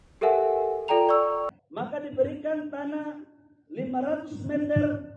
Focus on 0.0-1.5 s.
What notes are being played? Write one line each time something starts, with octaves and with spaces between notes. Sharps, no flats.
G4 A4 A#4 E5 F#5 G#5
F4 A4 D5 G5 A#5 F7
D5 C#6 E6